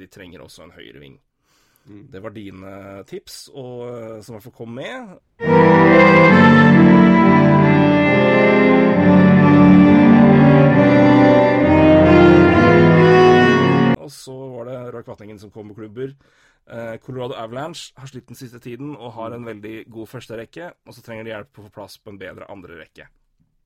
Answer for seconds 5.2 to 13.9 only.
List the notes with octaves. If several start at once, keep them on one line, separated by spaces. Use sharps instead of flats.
G2 E3 G3 B3 A#4
C5
G2 D3 F#3 A#3 A4
E4
F#2 D3 G3
D4
C3 F3 G#3 C4
G2 D3 F#3 A3 D4
D4
F2 D3 G3 A#3
C#4
B2 G3 C4 D4
F2 C3 D#3 F#3 D#4
F4
G#2 E3 G#3 B3 F4
F#4
C#3 F3 A#3